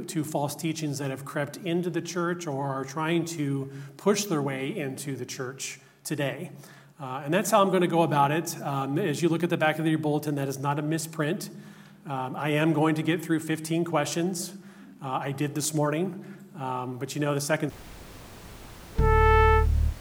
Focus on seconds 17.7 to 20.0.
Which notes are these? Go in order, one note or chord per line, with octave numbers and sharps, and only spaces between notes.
D1 D3 A4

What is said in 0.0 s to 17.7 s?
to false teachings that have crept into the church or are trying to push their way into the church today. Uh, and that's how I'm going to go about it. Um, as you look at the back of your bulletin, that is not a misprint. Um, I am going to get through 15 questions. Uh, I did this morning. Um, but you know, the second